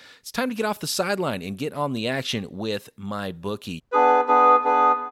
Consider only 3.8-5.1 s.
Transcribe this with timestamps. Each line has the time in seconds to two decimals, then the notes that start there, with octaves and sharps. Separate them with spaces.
3.92 B3 D4 G#4 B4
4.28 B3 D4 G#4 B4
4.64 B3 D4 G#4 B4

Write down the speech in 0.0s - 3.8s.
it's time to get off the sideline and get on the action with MyBookie.